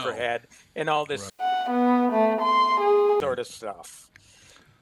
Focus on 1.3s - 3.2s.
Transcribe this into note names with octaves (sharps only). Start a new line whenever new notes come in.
F#5
B3
A3
C6
G#4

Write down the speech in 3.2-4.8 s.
sort of stuff.